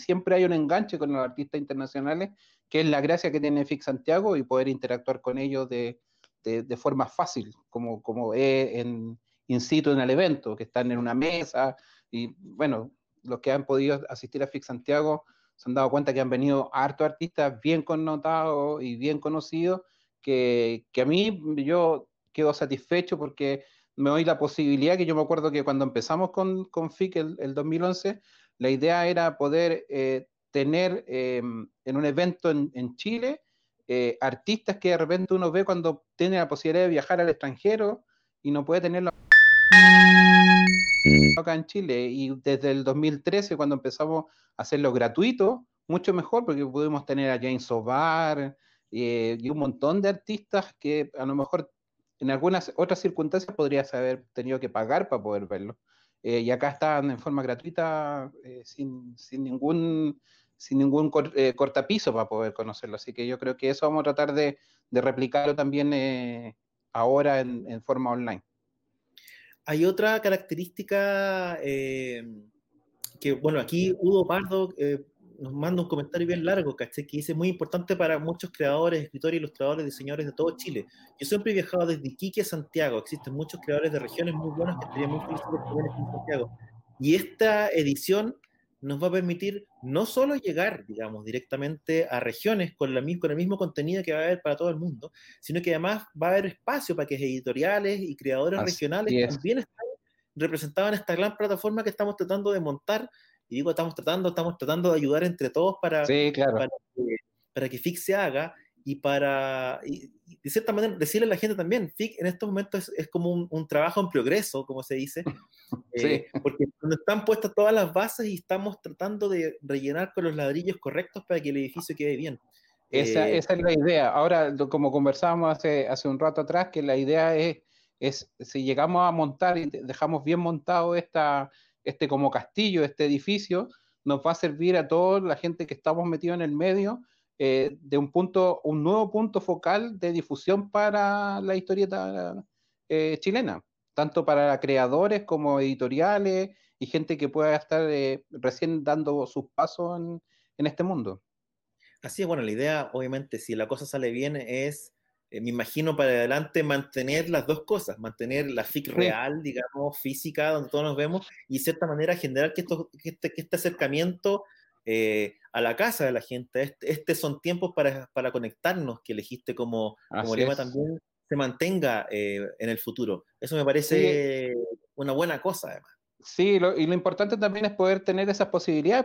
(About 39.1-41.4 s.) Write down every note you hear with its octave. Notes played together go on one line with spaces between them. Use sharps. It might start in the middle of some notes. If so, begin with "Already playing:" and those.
A6
F#3 G#5 A#6
C#7
D2